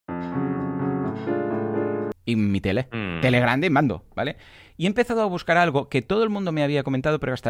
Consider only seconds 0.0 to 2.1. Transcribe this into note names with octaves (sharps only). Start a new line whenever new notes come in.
F2
C#3 F#3 C#4
F2
C#3 F#3 C#4
A2
G#3 D4 F4
A2
G#3 D4 F4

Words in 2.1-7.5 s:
Y mi tele. Mm. Tele grande y mando, ¿vale? Y he empezado a buscar algo que todo el mundo me había comentado, pero hasta